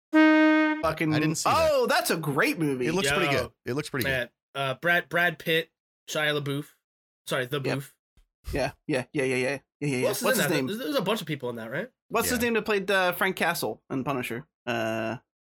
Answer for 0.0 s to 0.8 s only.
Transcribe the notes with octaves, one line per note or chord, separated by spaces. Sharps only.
D#4